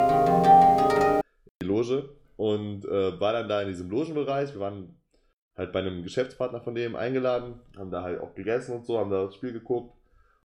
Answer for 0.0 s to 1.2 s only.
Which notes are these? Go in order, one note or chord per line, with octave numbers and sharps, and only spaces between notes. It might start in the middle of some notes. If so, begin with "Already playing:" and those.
Already playing: C3 G#3 F4
D#3
F2
F2 G4
G#3
D3 G#4
A#4
G2 D#5